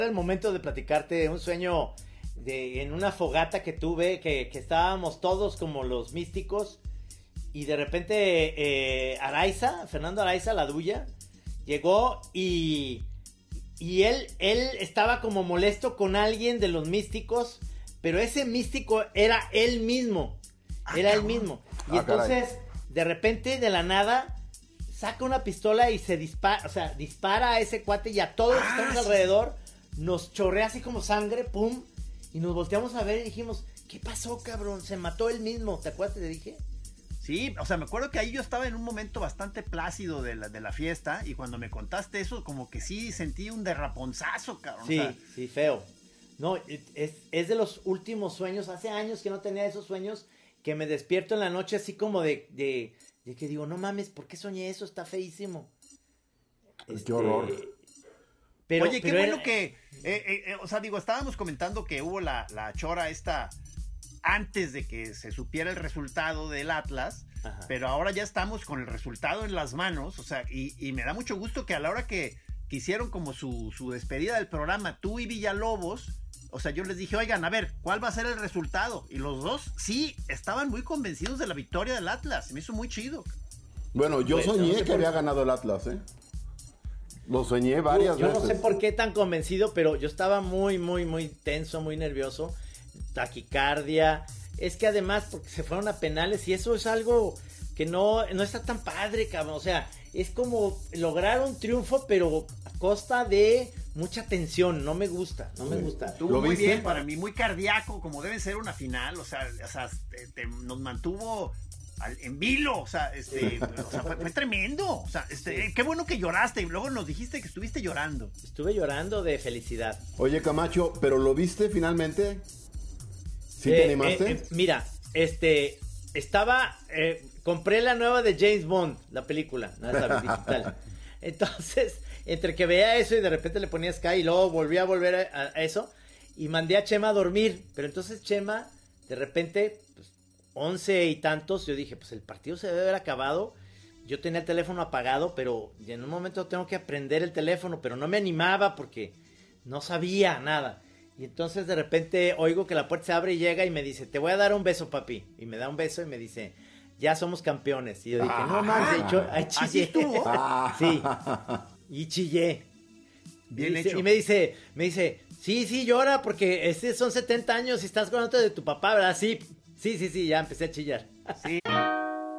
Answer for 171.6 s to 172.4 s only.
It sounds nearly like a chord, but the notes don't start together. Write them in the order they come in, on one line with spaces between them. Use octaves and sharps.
A#4 D#5 D#4 F#4